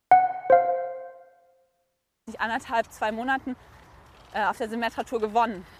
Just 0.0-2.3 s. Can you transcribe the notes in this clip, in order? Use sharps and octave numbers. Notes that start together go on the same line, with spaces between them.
F#5
C5 F5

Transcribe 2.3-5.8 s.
nicht, anderthalb, zwei Monaten, äh, auf der Symmetra-Tour gewonnen.